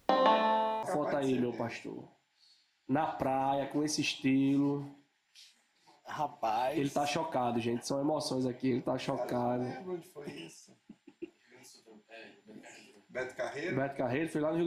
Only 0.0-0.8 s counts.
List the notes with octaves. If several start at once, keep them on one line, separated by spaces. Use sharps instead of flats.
C4
A3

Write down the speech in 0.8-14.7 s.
É foto aí, meu pastor. Na praia, com esse estilo. Rapaz. Ele tá chocado, gente. São emoções aqui. Ele tá Cara, eu chocado. não lembro onde foi isso. Beto Carreiro? Beto Carreiro foi lá no Rio